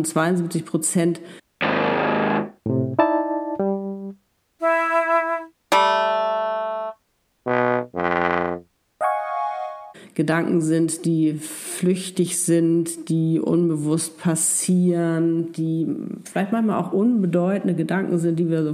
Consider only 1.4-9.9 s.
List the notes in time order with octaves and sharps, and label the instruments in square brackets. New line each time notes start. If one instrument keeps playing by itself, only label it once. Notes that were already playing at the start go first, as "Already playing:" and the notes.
[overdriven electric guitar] D#2 G#2
[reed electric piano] A2 C3
D#4 E4 D5 A5
G3
[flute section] E4
[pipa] G3 A3
[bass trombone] B2
F2
[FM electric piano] D#5 F5 F#5 G#5 C#6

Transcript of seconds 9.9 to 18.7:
Gedanken sind, die flüchtig sind, die unbewusst passieren, die vielleicht manchmal auch unbedeutende Gedanken sind, die wir so